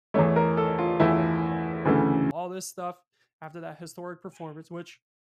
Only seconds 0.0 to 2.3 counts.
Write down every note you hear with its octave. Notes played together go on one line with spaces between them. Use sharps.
E2 E3 A3 C#5
A#4
A4
F4
E2 E3 A3 E4
D2 C#3 E3 A3